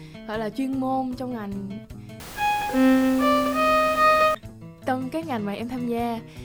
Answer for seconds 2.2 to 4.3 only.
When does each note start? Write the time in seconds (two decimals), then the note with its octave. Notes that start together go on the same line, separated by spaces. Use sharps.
2.37 G#5
2.71 C4
3.20 D5
3.55 D#5
3.97 D#5